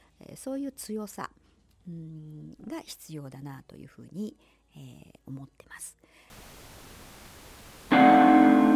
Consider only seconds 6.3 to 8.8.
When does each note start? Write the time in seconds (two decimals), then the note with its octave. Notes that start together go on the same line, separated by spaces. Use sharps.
7.92 A3 C4 D4 D#4 F5 F#5